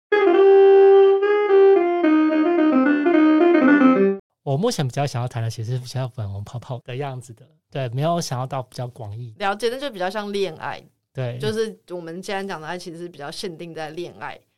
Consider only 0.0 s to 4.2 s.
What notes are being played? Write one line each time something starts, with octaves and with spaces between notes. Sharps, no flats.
G#4
G4
F4
G4
G#4
G4
F4
D#4
D#4
F4
D#4
C4
D4
F4
D#4
F4
D#4
C4
D4
C4
G3